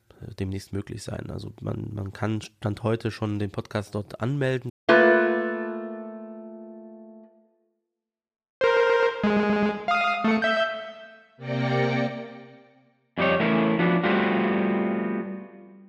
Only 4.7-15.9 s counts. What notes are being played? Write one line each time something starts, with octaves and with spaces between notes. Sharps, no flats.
A3 A#3 F4 B4
A#4 C5
G#3
F5 D#6
A3 C#7
E5 G6
C3 A#3 D5 G5 A#6 C#7
F2 G3 G#3 D#4 C#5
E3 A3 B3 C#4 E4 A#4
F3 B3 D4 F#4
G3 A3 B3 C4 F4 F#4